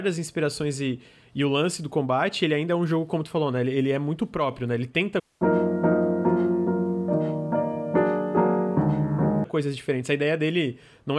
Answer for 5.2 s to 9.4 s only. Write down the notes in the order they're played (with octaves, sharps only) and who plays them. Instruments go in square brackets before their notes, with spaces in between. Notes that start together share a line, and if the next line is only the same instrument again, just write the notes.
[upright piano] F#2 F3 A#3 D#4 A#4
F#2 F3 A#3 D#4 A#4
F#2 F3 A#3 F4 A#4
F#2 F3 A#3 F4 A#4
D#3 A#3 D#4 A#4 D5
D#3 A#3 D#4 A#4 D5
F#3 A#3 D4 G#4
F#3 A#3 D4 G#4
D#2 D3 G#3
D#2 D3 G#3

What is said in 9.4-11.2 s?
coisas diferentes. A ideia dele não